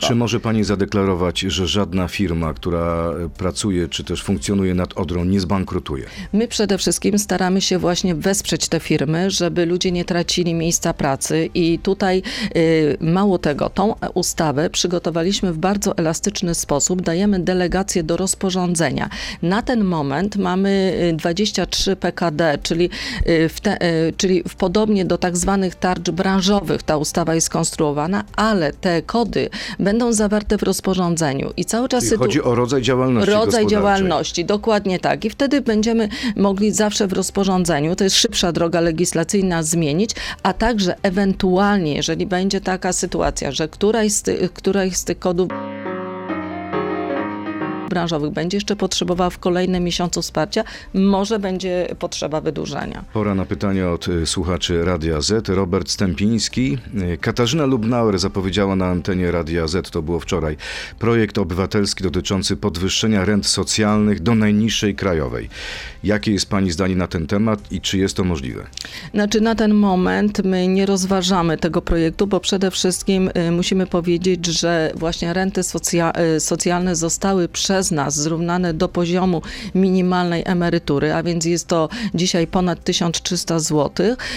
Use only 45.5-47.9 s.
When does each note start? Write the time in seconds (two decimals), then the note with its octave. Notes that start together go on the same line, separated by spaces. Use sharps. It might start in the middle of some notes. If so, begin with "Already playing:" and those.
Already playing: G#2 C#4
45.85 F#3
46.29 F#2 D#4
46.51 F4
46.73 D#3 F#3 G#4
46.90 D#4
46.95 F4
47.10 C#4
47.16 G#2 D#4
47.46 D#4
47.61 D#3 F#3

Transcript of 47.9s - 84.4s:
branżowych będzie jeszcze potrzebowała w kolejnym miesiącu wsparcia, może będzie potrzeba wydłużenia. Pora na pytanie od y, słuchaczy Radia Z. Robert Stępiński. Y, Katarzyna Lubnauer zapowiedziała na antenie Radia Z, to było wczoraj, projekt obywatelski dotyczący podwyższenia rent socjalnych do najniższej krajowej. Jakie jest pani zdanie na ten temat i czy jest to możliwe? Znaczy na ten moment my nie rozważamy tego projektu, bo przede wszystkim y, musimy powiedzieć, że właśnie renty y, socjalne zostały przez nas zrównane do poziomu minimalnej emerytury, a więc jest to dzisiaj ponad 1300 zł